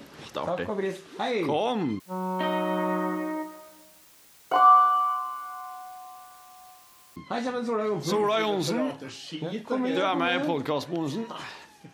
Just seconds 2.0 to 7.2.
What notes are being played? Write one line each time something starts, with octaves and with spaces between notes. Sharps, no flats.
F#3
D#4 D#5
F#5 C6 D6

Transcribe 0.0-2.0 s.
Det er Takk artig. og pris. Hei! Kom!